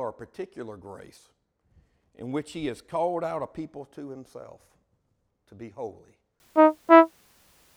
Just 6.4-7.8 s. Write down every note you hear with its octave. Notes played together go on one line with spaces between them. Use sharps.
D#4
E4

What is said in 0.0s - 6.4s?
or a particular grace in which he has called out a people to himself to be holy,